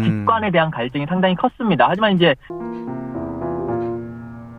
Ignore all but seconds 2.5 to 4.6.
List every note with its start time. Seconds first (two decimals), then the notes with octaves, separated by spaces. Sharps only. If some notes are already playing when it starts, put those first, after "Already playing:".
Already playing: E3 F4
2.60 A#3
2.87 C3
3.14 E2 E4
3.41 E3 F4
3.59 G4
3.68 A#2 F4